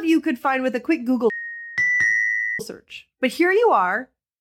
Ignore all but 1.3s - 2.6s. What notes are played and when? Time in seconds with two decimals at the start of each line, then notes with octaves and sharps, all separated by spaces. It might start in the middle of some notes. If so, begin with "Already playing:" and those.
Already playing: A#6
1.78 B6
2.00 A#6